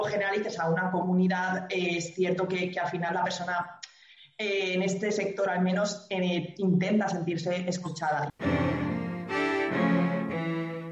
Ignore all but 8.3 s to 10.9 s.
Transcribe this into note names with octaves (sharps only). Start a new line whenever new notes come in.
F2 G#2 C3 E3 C#4 D4
F3 A#3
D4 E4 G4 A4
C#3 F3 F#3 A3 C#4
E3